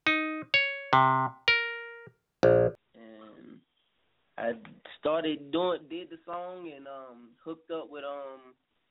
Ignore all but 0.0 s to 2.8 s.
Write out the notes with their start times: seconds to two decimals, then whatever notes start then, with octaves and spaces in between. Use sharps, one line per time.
0.07 D#4
0.54 C#5
0.93 C3
1.48 A#4
2.43 A#1